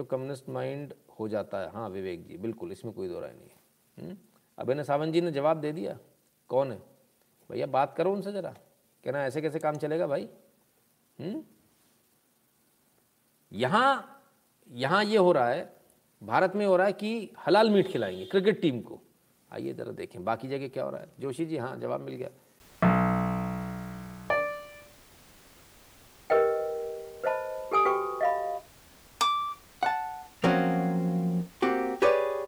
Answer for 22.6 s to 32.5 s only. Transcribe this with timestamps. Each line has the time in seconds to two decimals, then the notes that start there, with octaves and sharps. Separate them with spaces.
22.82 B1
24.30 D5
26.30 G4 A#4 B4 D#5 G5
27.24 B4 C5 D#5 A5 B5
27.71 G4 A4 G#5 D#6
27.85 F#4 G4 B4 G5 C#6
28.21 D#5 F5 B5
29.21 D6
29.83 F#5 A5
30.44 F3 F#3 A#3 C4 C#4 F#4
31.62 A#3 C4 F#4 G4
32.02 G4 G#4 B4 C#5 D5